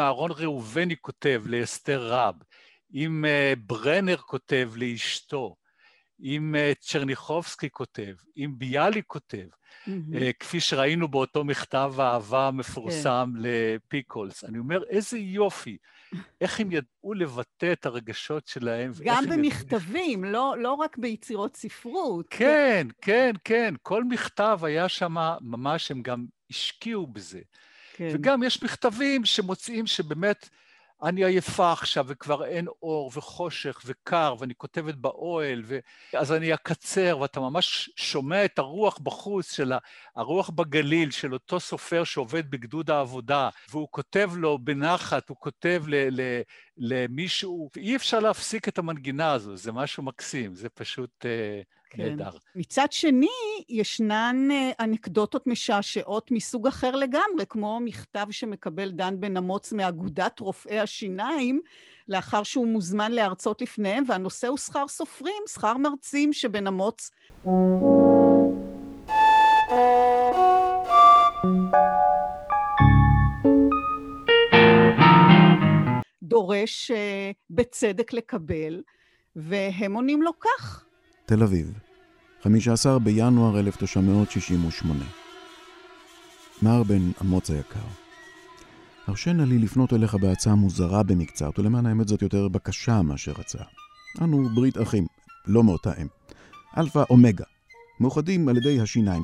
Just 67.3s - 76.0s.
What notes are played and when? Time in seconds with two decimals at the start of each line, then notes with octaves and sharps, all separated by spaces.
67.46 F#3 F#4
67.81 A2 G3 A3 A#3 C#4
69.12 A5
69.71 B3
70.34 F#4
70.87 F5 D6
71.44 F#3
71.73 D5 F#5 G#5
72.50 G#5 D6
72.78 C2 G#2 C#3 G#5 C#6 A6
73.44 C#4 A4
73.72 D#6
74.28 A#4
74.52 E2 A2 F#3 F4 A#4 A5
74.97 B2 D3 D#3 F3 E4 A#5
75.28 E3 G3 D#4 F4
75.61 G#2 D#3
75.87 B2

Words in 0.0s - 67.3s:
אהרון ראובני כותב לאסתר רב, אם uh, ברנר כותב לאשתו, אם uh, צ'רניחובסקי כותב, אם ביאליק כותב, mm-hmm. כפי שראינו באותו מכתב האהבה המפורסם כן. לפיקולס. אני אומר, איזה יופי, איך הם ידעו לבטא את הרגשות שלהם. גם במכתבים, ידעו... לא, לא רק ביצירות ספרות. כן, כן, כן, כל מכתב היה שם ממש, הם גם השקיעו בזה. כן. וגם יש מכתבים שמוצאים שבאמת... אני עייפה עכשיו וכבר אין אור וחושך וקר ואני כותבת באוהל, ו... אז אני אקצר, ואתה ממש שומע את הרוח בחוץ של הרוח בגליל של אותו סופר שעובד בגדוד העבודה, והוא כותב לו בנחת, הוא כותב ל... ל... למישהו, ואי אפשר להפסיק את המנגינה הזו, זה משהו מקסים, זה פשוט... uh, כן. נהדר. מצד שני, ישנן אה, אנקדוטות משעשעות מסוג אחר לגמרי, כמו מכתב שמקבל דן בן אמוץ מאגודת רופאי השיניים, לאחר שהוא מוזמן להרצות לפניהם, והנושא הוא שכר סופרים, שכר מרצים שבן אמוץ